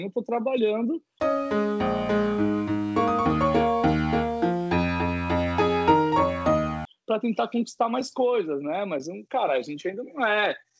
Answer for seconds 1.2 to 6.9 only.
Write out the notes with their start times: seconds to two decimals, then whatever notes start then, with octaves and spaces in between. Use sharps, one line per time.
1.21 C#4 D#5 D#6
1.51 G#3
1.80 A#1
2.09 G#3
2.38 G#2
2.67 G#2
2.96 A#3 C#6
3.08 D#6
3.19 C#6
3.25 D#2 D#6
3.41 C#5 C#6
3.55 A#3
3.84 D#2
4.13 A#3
4.42 F3
4.71 F2
5.00 F2
5.30 F2
5.58 F2 G#4 G#5
5.87 D#3 A#4 A#5
6.12 A#5
6.16 F2 C#5 C#6
6.46 D#2 D#5 D#6